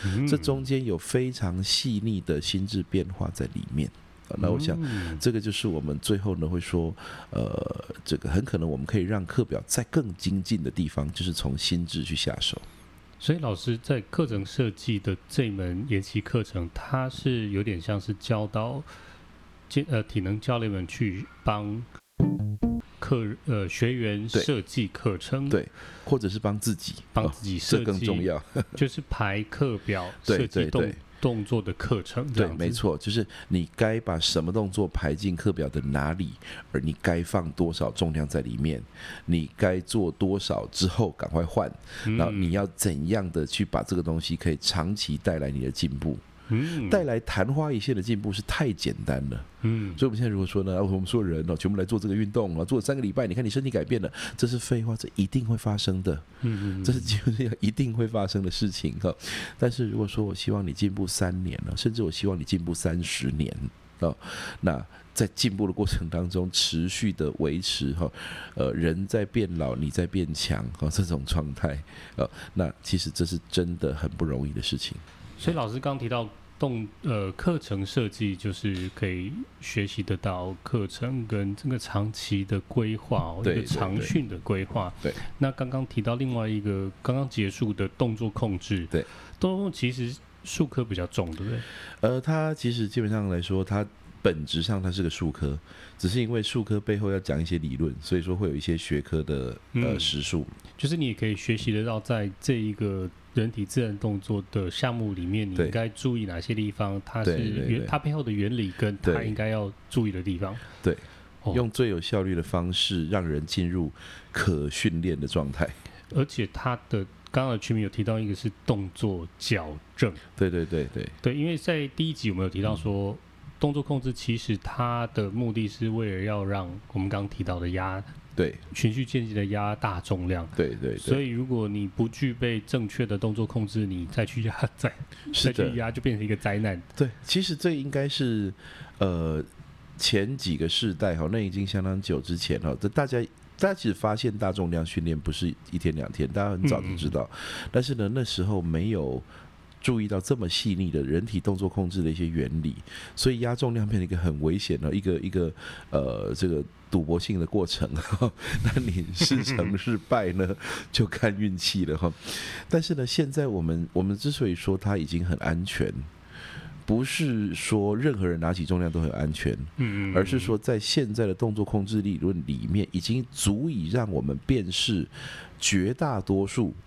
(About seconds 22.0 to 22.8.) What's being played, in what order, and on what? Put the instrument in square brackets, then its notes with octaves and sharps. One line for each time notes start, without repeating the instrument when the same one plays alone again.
[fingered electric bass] C3 E3 F#3 D4
G#2
D#1 B1 A#3